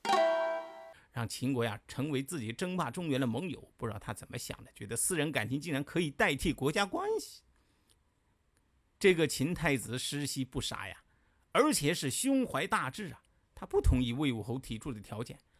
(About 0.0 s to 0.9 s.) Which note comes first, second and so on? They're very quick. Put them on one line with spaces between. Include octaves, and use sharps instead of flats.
A#4 G5 F#4 E4